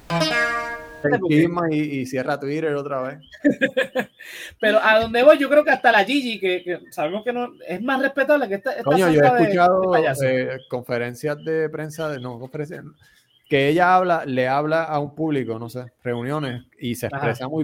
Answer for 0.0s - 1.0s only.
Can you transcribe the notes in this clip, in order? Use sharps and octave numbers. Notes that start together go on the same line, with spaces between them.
E3
D#4
A#3